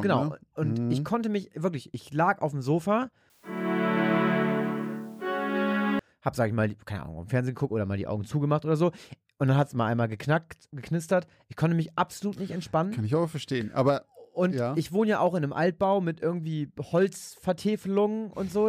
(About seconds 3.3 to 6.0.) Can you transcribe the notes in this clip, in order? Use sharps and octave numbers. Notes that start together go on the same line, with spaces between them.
D3 F#3 A3 E4
G#3 C#4 F#4
F#4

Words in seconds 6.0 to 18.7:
hab, sag ich mal, die- keine Ahnung, im Fernsehen geguckt oder mal die Augen zugemacht oder so. Und dann hat's mal einmal geknackt, geknistert. Ich konnte mich absolut nicht entspannen. Kann ich auch verstehen. Aber Und Ja. ich wohne ja auch in einem Altbau mit irgendwie Holzvertäfelungen und so.